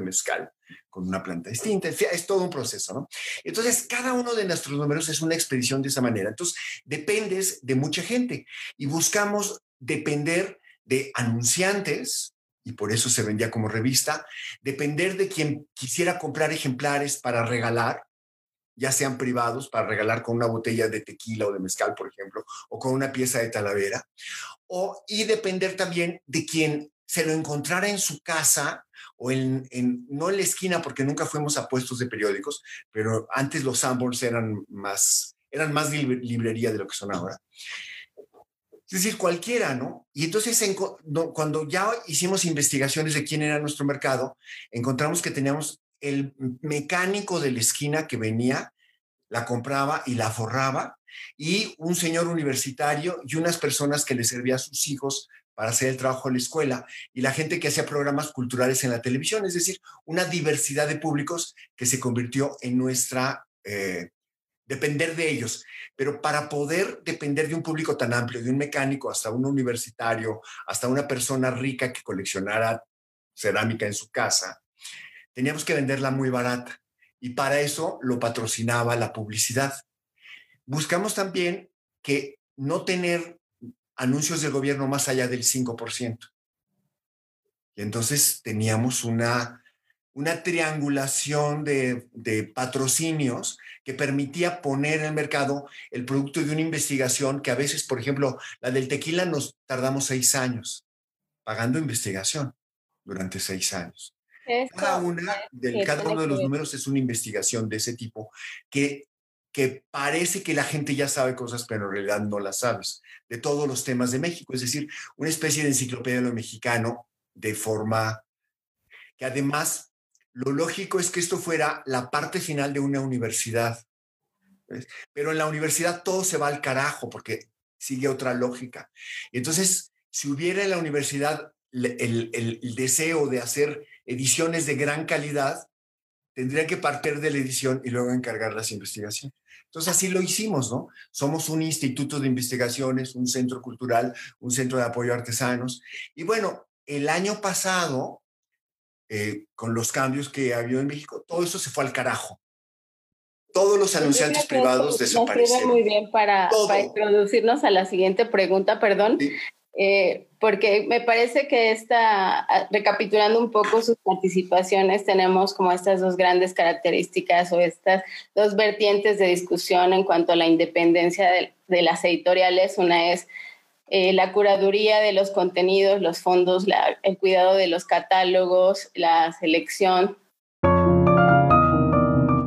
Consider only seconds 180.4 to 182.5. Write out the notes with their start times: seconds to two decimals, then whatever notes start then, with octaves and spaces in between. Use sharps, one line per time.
180.63 F2 C#5 C#6
180.86 C#3 F3
181.07 F2 D5 D6
181.17 F5 F6
181.28 C#3 F3 F5 F6
181.49 E2 D#5 D#6
181.72 C3 D#3
181.93 E2 D5 D6
182.14 C3 D#3
182.29 D6